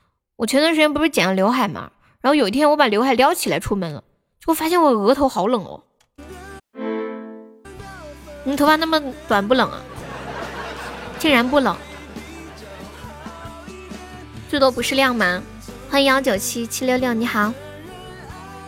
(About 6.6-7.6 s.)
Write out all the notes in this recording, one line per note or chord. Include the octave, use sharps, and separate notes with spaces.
A3 C4 E4 A4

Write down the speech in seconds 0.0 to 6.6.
我前段时间不是剪了刘海嘛，然后有一天我把刘海撩起来出门了，结果发现我额头好冷哦。